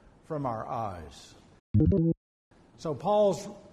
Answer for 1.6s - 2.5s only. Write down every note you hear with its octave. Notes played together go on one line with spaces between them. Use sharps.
G#2
D#3
F2
G3
E3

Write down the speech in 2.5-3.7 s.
So Paul's